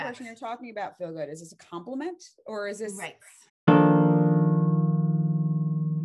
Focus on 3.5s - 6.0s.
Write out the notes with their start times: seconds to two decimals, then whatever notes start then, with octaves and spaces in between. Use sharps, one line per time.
3.68 D#3 F3 A#3 D4 A4